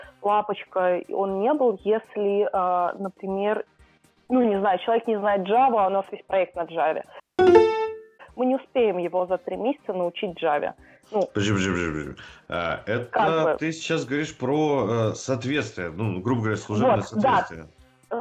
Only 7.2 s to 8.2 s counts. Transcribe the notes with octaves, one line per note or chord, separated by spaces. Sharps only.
F#4
F4
A4